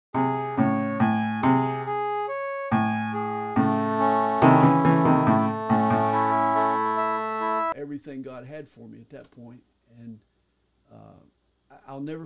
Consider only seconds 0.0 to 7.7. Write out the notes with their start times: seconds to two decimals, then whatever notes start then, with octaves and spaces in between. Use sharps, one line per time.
0.14 C3 G#4
0.57 A2 C#3 C#5
1.00 A2 G#5
1.42 C3 G#4
1.86 G#4
2.28 C#5
2.72 A2 G#5
3.14 G#4
3.56 A2 C#3 A3
3.99 C#4
4.41 C3 D#3 E4
4.63 C#3 E3
4.85 C#3 E3 A3
5.05 C3 D#3
5.26 A2 C#3 A3
5.70 A2 C#4
5.90 A2
6.13 E4
6.55 A3
6.97 E5
7.41 E4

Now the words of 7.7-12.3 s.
everything God had for me at that point. and uh, I'll never